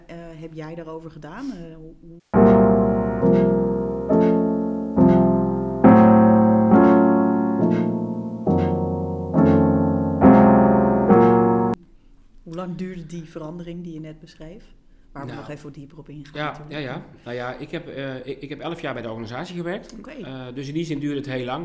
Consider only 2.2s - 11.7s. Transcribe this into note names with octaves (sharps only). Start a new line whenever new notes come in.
C2 A#2 F#3 A#3 F4
C2 C3 F3 A#3
F3 A3 C#4 A4 D#5
C2 C3 F3
A2 F#3 C4
F#3 A3 C#4 F4
A#2 F3 A3 D#4
F2 D#3 F#3 A#3 D#4
F2 D#3 A3 C#4 A4
C#2 C3 F#3 C4
A#2 F#3 A#3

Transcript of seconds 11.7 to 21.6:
Hoe lang duurde die verandering die je net beschreef? Waar we nog even dieper op ingaan. Ja, ja, ja. Nou ja, ik heb, uh, ik, ik, heb elf jaar bij de organisatie gewerkt. Okay. Uh, dus in die zin duurt het heel lang.